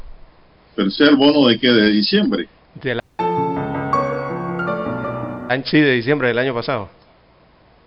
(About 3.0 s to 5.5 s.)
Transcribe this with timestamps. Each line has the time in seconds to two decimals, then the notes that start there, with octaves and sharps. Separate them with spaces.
3.19 F3 A4 A5
3.37 C#3
3.56 C#2
3.74 C#2
3.93 B3 C#5 C#6
4.12 B3
4.30 F3
4.48 F3
4.59 F6
4.67 A3 D5 D6
4.86 B1
5.04 B2 D5 D6
5.22 B1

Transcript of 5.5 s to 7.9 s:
año, sí, de diciembre del año pasado.